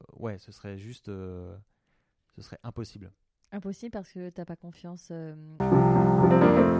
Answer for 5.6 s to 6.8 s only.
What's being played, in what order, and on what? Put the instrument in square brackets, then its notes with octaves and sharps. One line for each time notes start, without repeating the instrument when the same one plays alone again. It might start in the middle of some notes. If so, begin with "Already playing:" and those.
Already playing: [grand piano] C2
C3 F3
C2
C3 F3
[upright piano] C4
[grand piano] F2 [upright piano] A#3 D4
[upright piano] A3 C4